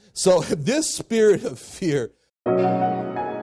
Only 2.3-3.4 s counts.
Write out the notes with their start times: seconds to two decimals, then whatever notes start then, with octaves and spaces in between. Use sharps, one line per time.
2.46 B2 F#3 C#4 D#5
2.63 F#5
2.81 F#5
3.16 G#5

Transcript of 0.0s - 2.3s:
So, this spirit of fear